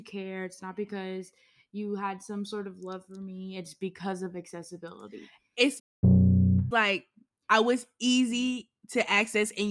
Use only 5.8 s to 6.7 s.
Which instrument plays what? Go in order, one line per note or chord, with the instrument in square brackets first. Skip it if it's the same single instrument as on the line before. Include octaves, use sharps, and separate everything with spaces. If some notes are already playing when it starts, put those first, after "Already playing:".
[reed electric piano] F#2 B2 F#3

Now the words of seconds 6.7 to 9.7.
like I was easy to access and